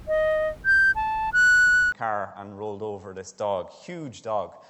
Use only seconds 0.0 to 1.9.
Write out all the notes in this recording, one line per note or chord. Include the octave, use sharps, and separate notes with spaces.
D#5
G6
A5
F#6